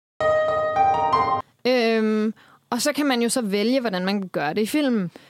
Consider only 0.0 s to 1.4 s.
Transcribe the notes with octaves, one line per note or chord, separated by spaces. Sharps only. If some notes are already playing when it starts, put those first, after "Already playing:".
D#5
D#5
G5
A#5
C6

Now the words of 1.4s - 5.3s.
Øhm, og så kan man jo så vælge, hvordan man kan gøre det i filmen.